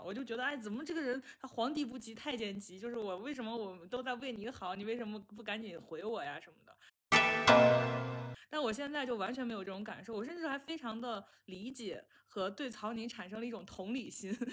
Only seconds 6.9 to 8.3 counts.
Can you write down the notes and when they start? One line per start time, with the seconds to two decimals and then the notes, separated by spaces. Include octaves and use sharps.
7.12 G4 A4 B4 E5
7.47 B2 A#3 C4 B4 E5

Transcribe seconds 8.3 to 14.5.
但我现在就完全没有这种感受，我甚至还非常的理解和对曹宁产生了一种同理心，